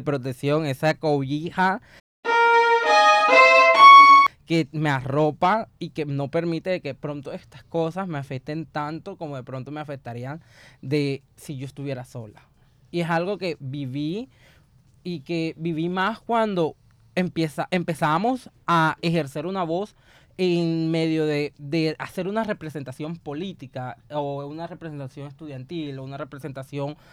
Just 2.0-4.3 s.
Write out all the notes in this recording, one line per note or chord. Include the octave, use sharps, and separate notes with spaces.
A#4
D#5 G#5
C5 E5
C#6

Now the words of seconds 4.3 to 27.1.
que me arropa y que no permite que pronto estas cosas me afecten tanto como de pronto me afectarían de si yo estuviera sola. Y es algo que viví y que viví más cuando empieza, empezamos a ejercer una voz en medio de, de, hacer una representación política o una representación estudiantil o una representación